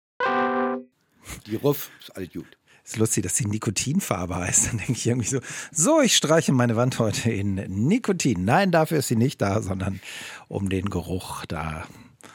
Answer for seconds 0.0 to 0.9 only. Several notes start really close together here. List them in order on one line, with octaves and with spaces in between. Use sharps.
B4 C5 G4 B3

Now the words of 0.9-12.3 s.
Die Ruff ist alles gut. Ist lustig, dass die Nikotinfarbe heißt. Dann denke ich irgendwie so, so, ich streiche meine Wand heute in Nikotin. Nein, dafür ist sie nicht da, sondern um den Geruch da